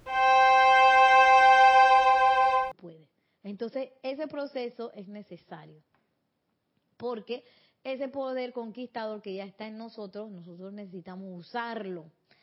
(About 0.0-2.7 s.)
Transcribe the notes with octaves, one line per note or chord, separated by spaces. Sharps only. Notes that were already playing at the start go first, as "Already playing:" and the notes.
C5 G5